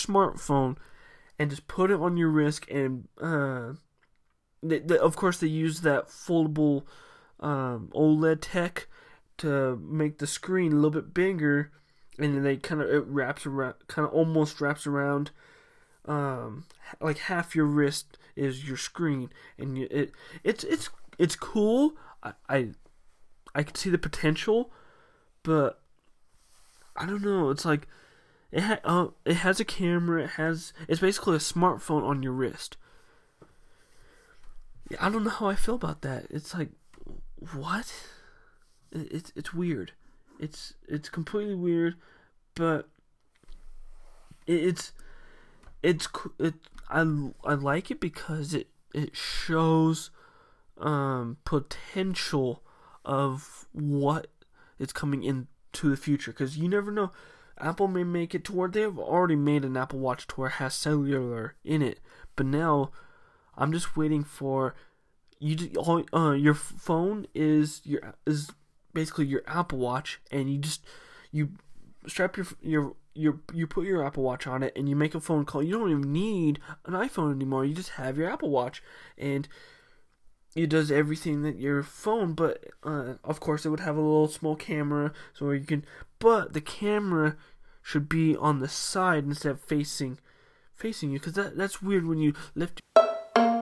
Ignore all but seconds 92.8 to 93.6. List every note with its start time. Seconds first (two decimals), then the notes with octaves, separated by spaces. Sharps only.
92.96 E5
93.36 A#3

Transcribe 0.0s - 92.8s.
smartphone and just put it on your wrist and uh, of course they use that foldable um, OLED tech to make the screen a little bit bigger and then they kind of it wraps around, kind of almost wraps around, um, like half your wrist is your screen, and you, it it's it's it's cool. I, I I can see the potential, but I don't know. It's like it ha- uh, it has a camera. It has it's basically a smartphone on your wrist. I don't know how I feel about that. It's like what? It's it's weird. It's it's completely weird, but it's it's it. I I like it because it it shows um potential of what is coming into the future because you never know. Apple may make it to where they've already made an Apple Watch to where it has cellular in it, but now I'm just waiting for you. Uh, your phone is your is basically your Apple Watch, and you just you strap your your your you put your Apple Watch on it, and you make a phone call. You don't even need an iPhone anymore. You just have your Apple Watch, and it does everything that your phone. But uh, of course, it would have a little small camera, so you can. But the camera should be on the side instead of facing facing you, because that that's weird when you lift